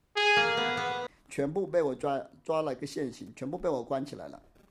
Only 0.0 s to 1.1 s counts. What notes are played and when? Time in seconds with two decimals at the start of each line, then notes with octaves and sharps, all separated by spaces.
0.16 G#4
0.36 A#3
0.57 B3
0.77 B3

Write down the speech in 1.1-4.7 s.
全部被我抓抓了个现行，全部被我关起来了。